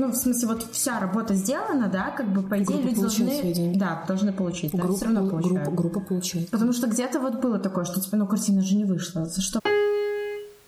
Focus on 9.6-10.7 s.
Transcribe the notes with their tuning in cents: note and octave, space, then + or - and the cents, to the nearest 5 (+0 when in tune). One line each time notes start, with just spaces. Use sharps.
G#4 -10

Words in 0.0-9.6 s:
Ну, в смысле, вот вся работа сделана, да, как бы, по идее, Группа люди должны... свои деньги. Да, должны получить, да, Группа, все равно группа, получают. группа получает. Потому что где-то вот было такое, что, типа, ну, картина же не вышла, за что